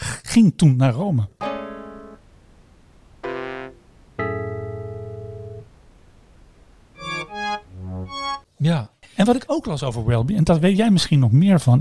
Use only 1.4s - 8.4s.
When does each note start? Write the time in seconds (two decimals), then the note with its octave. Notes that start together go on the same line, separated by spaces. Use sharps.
1.41 G#3 A3 C#4 D5 G#5 D#6
3.24 C3 F4 G4 B4
4.18 F#2 A2 G#4 A4 E5 B6
6.97 D#3 F3 C#5 D6
7.30 G#3 G#4 G#5
7.66 F#2
8.08 C#4 C#6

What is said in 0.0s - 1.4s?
ging toen naar Rome.